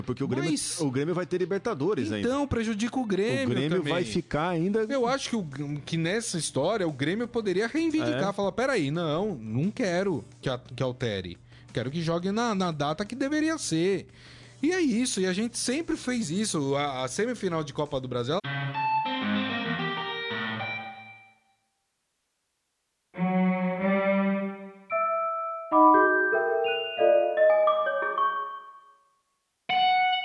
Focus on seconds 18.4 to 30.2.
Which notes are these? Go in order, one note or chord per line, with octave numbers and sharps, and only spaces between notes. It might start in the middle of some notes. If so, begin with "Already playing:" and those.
C#3
A5
C4
G#2
C4
A#3
E2
G4
A#4
A2
G5
F#3
G3
E5 E6 D7
D#4 D#5 F#5 B5 D6
F#4 G#4 G6
A4 A#4 E5 G5
F#6 D#7 F7
F4 A4 D5 D#5 F5
D#5
G#5
D6
C#5
G#4
C#6
F#5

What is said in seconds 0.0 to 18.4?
porque o Grêmio, Mas... o Grêmio vai ter Libertadores então, ainda. Então, prejudica o Grêmio. O Grêmio também. vai ficar ainda. Eu acho que, o, que nessa história o Grêmio poderia reivindicar, é. falar: peraí, não, não quero que, que altere. Quero que jogue na, na data que deveria ser. E é isso, e a gente sempre fez isso. A, a, semifinal de Copa do Brasil